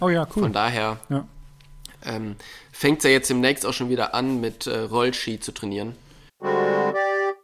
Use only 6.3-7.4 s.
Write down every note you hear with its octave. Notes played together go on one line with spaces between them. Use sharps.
D3 G3 G#3 C4 F#4
G4 D5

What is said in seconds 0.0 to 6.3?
Oh ja, cool. Von daher Ja. ähm, fängt es ja jetzt demnächst auch schon wieder an, mit äh, Rollski zu trainieren.